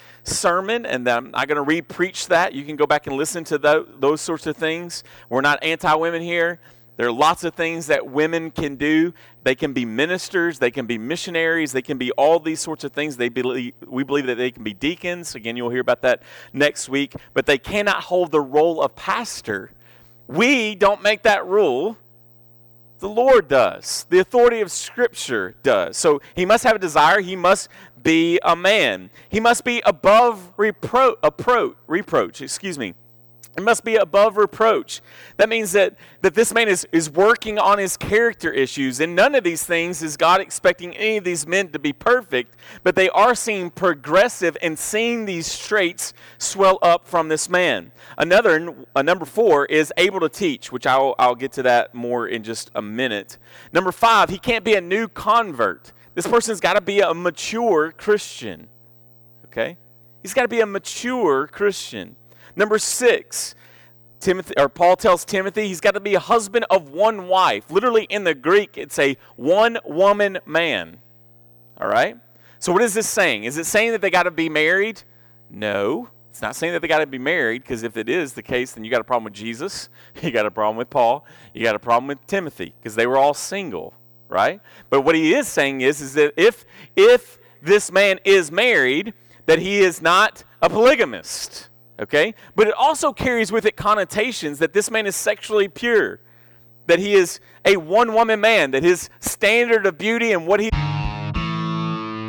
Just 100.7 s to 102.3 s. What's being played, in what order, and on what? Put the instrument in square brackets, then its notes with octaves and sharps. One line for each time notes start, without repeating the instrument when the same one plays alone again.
[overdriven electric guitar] G#2 [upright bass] D3
[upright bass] D3
[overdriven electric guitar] A2 [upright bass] E3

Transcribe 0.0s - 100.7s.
sermon, and I'm not going to re-preach that. You can go back and listen to those sorts of things. We're not anti-women here. There are lots of things that women can do. They can be ministers, they can be missionaries, they can be all these sorts of things. They believe, we believe that they can be deacons. Again, you'll hear about that next week. But they cannot hold the role of pastor. We don't make that rule. The Lord does. The authority of Scripture does. So he must have a desire. He must be a man. He must be above repro- reproach. Excuse me. It must be above reproach. That means that, that this man is, is working on his character issues. And none of these things is God expecting any of these men to be perfect, but they are seeing progressive and seeing these traits swell up from this man. Another, a number four, is able to teach, which I'll, I'll get to that more in just a minute. Number five, he can't be a new convert. This person's got to be a mature Christian. Okay? He's got to be a mature Christian. Number six, Timothy or Paul tells Timothy he's got to be a husband of one wife. Literally in the Greek, it's a one woman man. All right? So what is this saying? Is it saying that they got to be married? No. It's not saying that they got to be married because if it is the case, then you got a problem with Jesus, you got a problem with Paul, you got a problem with Timothy because they were all single, right? But what he is saying is, is that if if this man is married, that he is not a polygamist. Okay? But it also carries with it connotations that this man is sexually pure, that he is a one woman man, that his standard of beauty and what he